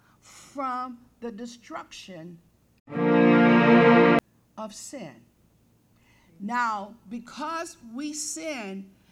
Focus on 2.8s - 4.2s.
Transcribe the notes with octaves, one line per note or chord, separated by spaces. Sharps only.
D3 F3 A#3